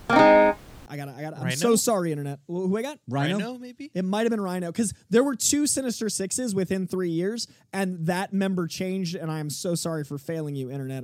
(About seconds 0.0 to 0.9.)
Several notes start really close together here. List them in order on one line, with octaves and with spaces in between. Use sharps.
A#3 C4 D#4 G#3